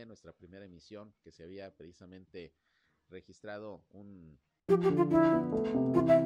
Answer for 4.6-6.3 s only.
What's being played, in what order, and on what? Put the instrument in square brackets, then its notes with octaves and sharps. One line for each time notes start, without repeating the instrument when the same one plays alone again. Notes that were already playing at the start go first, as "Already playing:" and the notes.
[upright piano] F3 [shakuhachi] G4
[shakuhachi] G4
[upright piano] D3
[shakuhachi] F4
[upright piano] D4 [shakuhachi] E4
[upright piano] B3
A3
C3
[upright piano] E3 [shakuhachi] F4
[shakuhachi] E5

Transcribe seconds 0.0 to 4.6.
en nuestra primera emisión que se había precisamente registrado un,